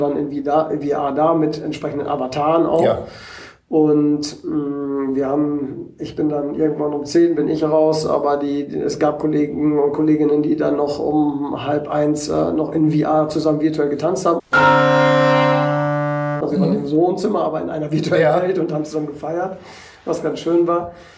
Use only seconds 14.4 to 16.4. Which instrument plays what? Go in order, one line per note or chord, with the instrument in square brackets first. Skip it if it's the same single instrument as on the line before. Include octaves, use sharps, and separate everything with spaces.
[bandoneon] D3 [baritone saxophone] C4 [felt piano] A#5 E6 F6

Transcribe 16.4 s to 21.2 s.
Also mhm. waren im Wohnzimmer, aber in einer virtuellen ja. Welt und haben zusammen gefeiert, was ganz schön war.